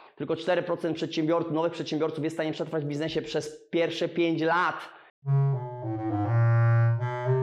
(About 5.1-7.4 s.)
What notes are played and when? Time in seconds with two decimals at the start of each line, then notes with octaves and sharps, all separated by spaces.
5.25 C#3
5.54 B2
5.83 A2
5.97 A2
6.10 G#2
6.26 A#2
6.98 B2
7.26 C3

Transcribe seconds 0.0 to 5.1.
Tylko 4% przedsiębiorców, nowych przedsiębiorców jest w stanie przetrwać w biznesie przez pierwsze 5 lat.